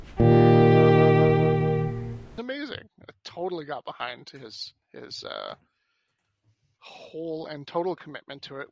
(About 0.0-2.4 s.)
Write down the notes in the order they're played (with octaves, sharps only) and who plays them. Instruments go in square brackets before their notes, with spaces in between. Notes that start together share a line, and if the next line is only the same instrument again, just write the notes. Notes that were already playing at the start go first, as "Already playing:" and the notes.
[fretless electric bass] A#2 [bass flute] D#3 [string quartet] G4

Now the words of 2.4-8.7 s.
amazing. I totally got behind his his uh, whole and total commitment to it